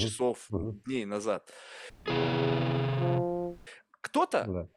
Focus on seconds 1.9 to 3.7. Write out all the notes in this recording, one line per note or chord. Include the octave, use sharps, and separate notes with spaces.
E2 C3 G#4
F3